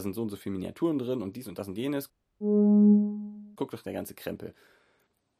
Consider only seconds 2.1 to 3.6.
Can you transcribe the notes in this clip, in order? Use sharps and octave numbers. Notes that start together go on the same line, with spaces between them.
G#3